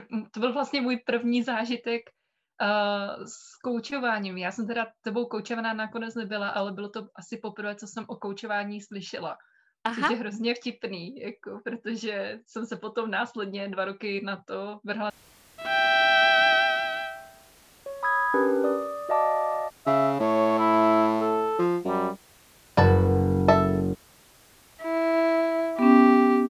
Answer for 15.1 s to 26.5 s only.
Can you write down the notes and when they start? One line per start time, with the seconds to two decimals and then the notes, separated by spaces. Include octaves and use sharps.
15.64 E5 G5
17.86 C#5
18.03 B5 D#6 E6 G#6
18.34 C#4 D4 G4 A#4 B4
18.64 D5 D#6
19.09 F#4 D5 D#5 F5 A5 D6
19.87 C#3 E5
20.20 A2 C#5
20.58 E4
21.20 A4
21.59 F3
21.85 F#2 G3
22.77 F#1 F#4 B4 A5
23.48 A4 E5
24.84 E4
25.79 B3 C#4 G4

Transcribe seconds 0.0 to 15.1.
To byl vlastně můj první zážitek Uh, s koučováním. Já jsem teda tebou koučovaná nakonec nebyla, ale bylo to asi poprvé, co jsem o koučování slyšela. Aha. Což je hrozně vtipný, jako, protože jsem se potom následně dva roky na to vrhla